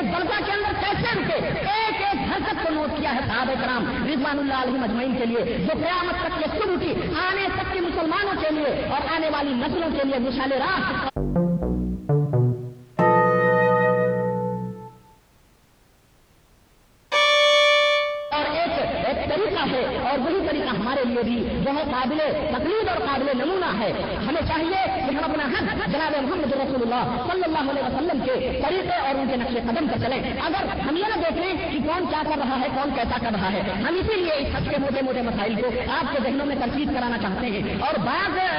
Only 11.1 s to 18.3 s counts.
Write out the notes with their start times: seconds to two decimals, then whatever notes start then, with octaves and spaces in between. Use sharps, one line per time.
11.16 G1
11.36 F3
11.62 B1
12.09 D3
12.33 B2
12.99 B1 F3 A4 B4 D#5
17.12 D5 C#6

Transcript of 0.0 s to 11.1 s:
دلکا کے اندر کیسے رکے؟ ایک ایک حرکت کو نوٹ کیا ہے صحابہ کرام۔ رضوان اللہ علیہ مجمعین کے لیے، جو قیامت تک یہ شروع کی آنے تک کے مسلمان نوجوانوں کے لیے اور آنے والی نسلوں کے لیے مثال راہ